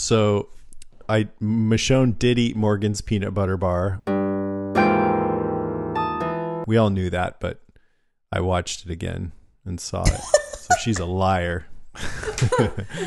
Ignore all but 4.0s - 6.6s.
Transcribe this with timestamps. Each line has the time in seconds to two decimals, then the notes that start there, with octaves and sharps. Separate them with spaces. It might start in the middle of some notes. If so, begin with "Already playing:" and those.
4.07 G2
4.75 D#2 G#2 E3 F4 G5 G6
5.95 A5 D#6
6.20 E3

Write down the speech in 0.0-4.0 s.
So, I Michonne did eat Morgan's peanut butter bar.